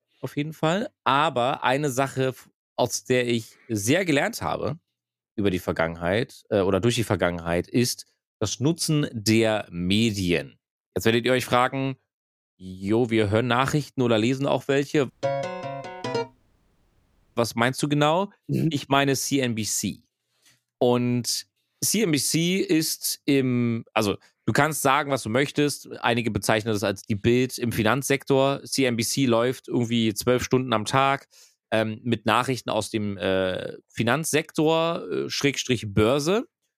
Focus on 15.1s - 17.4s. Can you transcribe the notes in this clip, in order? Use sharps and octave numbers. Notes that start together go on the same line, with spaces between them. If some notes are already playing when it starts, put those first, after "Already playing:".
C#3 C#5
F#3 C5
C#3
F#3
C3 B4
A#4